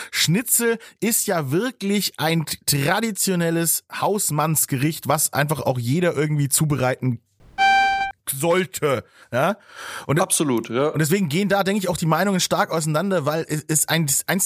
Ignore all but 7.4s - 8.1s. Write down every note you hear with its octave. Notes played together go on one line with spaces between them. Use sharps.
G5